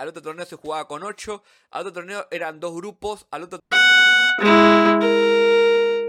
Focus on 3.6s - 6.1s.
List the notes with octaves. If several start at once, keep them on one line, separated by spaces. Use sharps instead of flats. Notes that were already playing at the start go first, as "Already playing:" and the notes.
F#5
G#3 E4
A#4